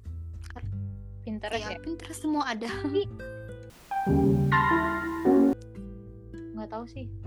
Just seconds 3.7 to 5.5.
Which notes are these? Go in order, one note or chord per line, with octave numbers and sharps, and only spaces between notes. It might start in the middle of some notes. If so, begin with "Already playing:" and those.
G5
D#2 C#3 G3
A5 B5 C6 F6 A6 A#6
E4
A#3 C#4 F#4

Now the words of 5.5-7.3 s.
Nggak tahu sih